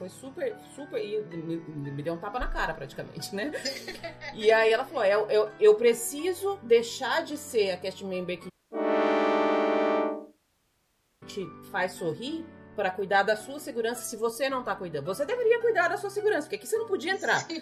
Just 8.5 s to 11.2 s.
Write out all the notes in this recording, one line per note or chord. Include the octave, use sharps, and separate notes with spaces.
G#3 A3 D4 D#4 F#4 G4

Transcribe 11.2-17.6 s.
te faz sorrir para cuidar da sua segurança se você não tá cuidando. Você deveria cuidar da sua segurança, porque aqui você não podia entrar,